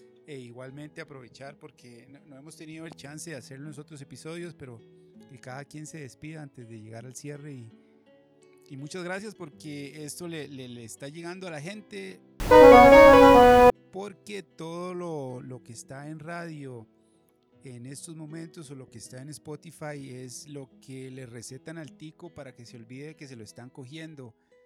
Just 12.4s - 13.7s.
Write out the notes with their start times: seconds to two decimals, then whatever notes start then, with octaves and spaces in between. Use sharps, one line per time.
12.51 D#4 B4
12.62 C#4
12.72 B3 C#5
12.82 C#4
12.92 D#4 C#5
13.06 C#4
13.13 B4
13.20 C#4
13.34 B3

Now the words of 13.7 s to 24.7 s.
porque todo lo, lo que está en radio en estos momentos o lo que está en Spotify es lo que le recetan al tico para que se olvide que se lo están cogiendo.